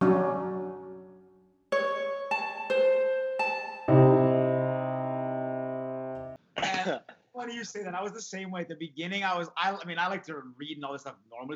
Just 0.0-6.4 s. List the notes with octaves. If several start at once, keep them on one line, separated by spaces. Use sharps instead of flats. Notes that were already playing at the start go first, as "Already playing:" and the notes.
F#3 C#4 D4
C#5
A5
C5
A5
C3 D#4 E4